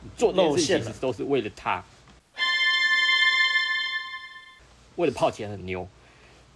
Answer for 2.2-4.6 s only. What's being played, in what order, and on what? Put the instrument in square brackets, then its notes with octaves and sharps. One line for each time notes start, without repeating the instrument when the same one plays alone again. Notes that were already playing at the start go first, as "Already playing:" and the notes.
[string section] C6 A6